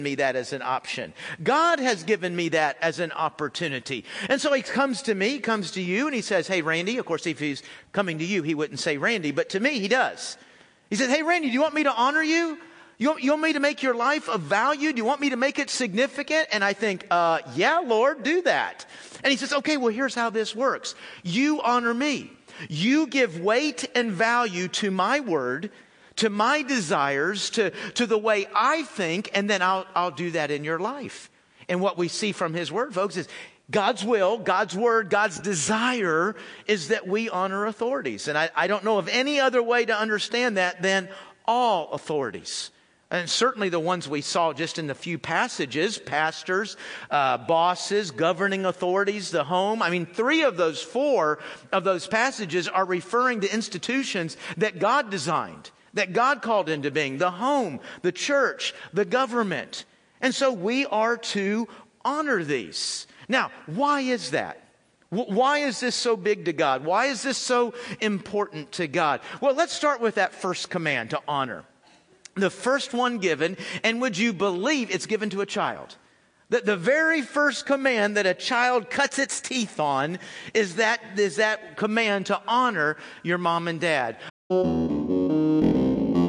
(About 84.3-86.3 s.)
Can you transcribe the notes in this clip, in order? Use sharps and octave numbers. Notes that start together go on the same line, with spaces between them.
F#3
E2
D2
F#2
D#3
F1
C2
A1
F2